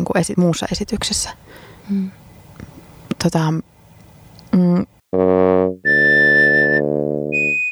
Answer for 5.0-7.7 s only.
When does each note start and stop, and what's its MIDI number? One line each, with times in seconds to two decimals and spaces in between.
5.13 5.66 42
5.85 7.49 38
5.85 6.77 93
7.33 7.69 99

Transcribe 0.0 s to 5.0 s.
kuin esi, muussa esityksessä. Mm tota, mm,